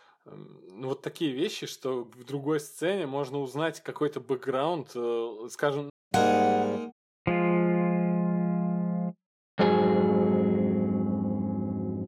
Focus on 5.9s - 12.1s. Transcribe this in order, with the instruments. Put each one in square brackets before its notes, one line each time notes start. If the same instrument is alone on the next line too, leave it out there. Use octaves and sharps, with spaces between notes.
[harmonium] G#2 G3 [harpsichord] G#3 A#3 D#4 [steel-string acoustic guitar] F#5
[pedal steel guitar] F3 G#3 F4
[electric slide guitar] F2 G#2 F#3 G#4